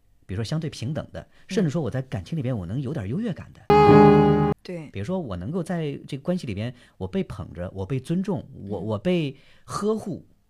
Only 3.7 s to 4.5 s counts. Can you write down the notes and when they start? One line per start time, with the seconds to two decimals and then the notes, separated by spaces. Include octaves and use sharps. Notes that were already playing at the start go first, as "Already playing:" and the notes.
Already playing: D#2 D3 G#3 G#4
3.86 D#2 D3 G#3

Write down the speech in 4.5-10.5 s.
对，比如说我能够在这个关系里边，我被捧着，我被尊重，我我被呵护，